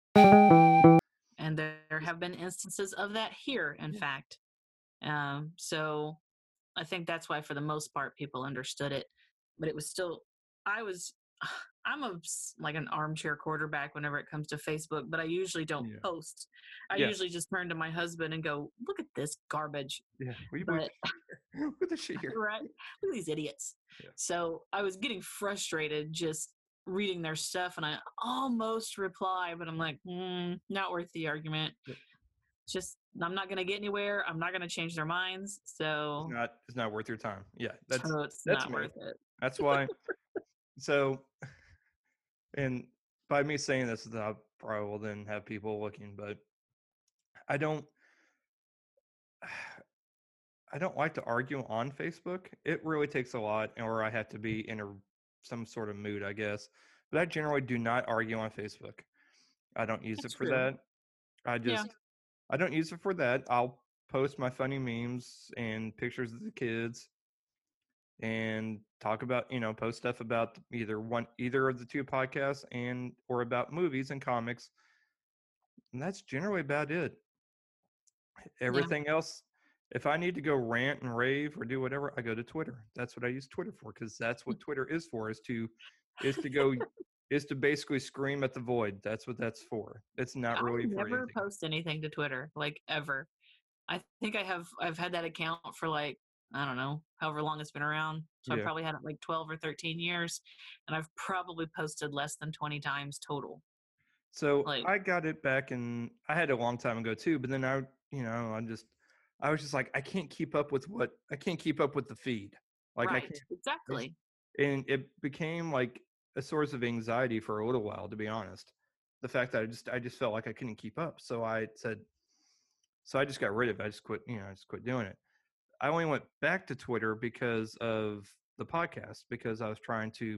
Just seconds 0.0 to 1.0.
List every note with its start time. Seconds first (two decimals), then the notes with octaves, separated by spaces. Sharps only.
0.16 G#3 G5
0.24 G3
0.32 G#3
0.51 E3
0.84 E3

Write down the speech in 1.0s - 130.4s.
and there have been instances of that here in fact um, so i think that's why for the most part people understood it but it was still i was i'm a like an armchair quarterback whenever it comes to facebook but i usually don't Yeah. post i Yeah. usually just turn to my husband and go look at this garbage Yeah, but with the shit here. right look at these idiots Yeah. so i was getting frustrated just reading their stuff and i almost reply but i'm like mm, not worth the argument just i'm not going to get anywhere i'm not going to change their minds so It's not. It's not worth your time. Yeah, that's so it's that's not me. worth it That's why. so, and by me saying this, I probably will then have people looking, but I don't. I don't like to argue on Facebook. It really takes a lot, or I have to be in a some sort of mood, I guess. But I generally do not argue on Facebook. I don't use That's it for true. that. I just I don't use it for that. I'll post my funny memes and pictures of the kids and talk about, you know, post stuff about either one either of the two podcasts and or about movies and comics. And that's generally about it. Everything else if I need to go rant and rave or do whatever, I go to Twitter. That's what I use Twitter for because that's what Twitter is for is to is to go is to basically scream at the void. That's what that's for. It's not i really for never anything. post anything to twitter like ever i think i have i've had that account for like i don't know however long it's been around so Yeah. i've probably had it like 12 or 13 years and i've probably posted less than 20 times total So Like- I got it back and I had it a long time ago too, but then I, you know, I just, I was just like, I can't keep up with what, I can't keep up with the feed. Like I right can't, exactly and it became like a source of anxiety for a little while, to be honest. The fact that I just, I just felt like I couldn't keep up. So I said, so I just got rid of it. I just quit, you know, I just quit doing it. I only went back to Twitter because of the podcast, because I was trying to